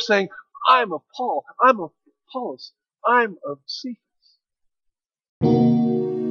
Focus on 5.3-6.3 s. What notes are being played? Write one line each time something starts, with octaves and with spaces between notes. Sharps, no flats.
C3 D#3 A#3 D#4 F#4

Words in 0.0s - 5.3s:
saying, I'm of Paul, I'm of Apollos, I'm of Cephas. He